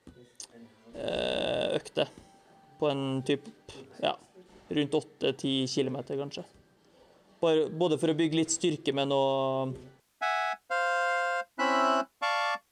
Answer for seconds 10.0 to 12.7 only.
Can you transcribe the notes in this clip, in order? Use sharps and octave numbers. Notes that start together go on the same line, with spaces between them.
E5 F#5 G#5
C5 F5
C4 C#4 E4 E5 B5 F#6
D5 F5 A5 C#6 D6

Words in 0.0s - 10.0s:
Uh, økte. På en type ja, rundt 8-10 km, kanskje. Bare, både for å bygge litt styrke, men også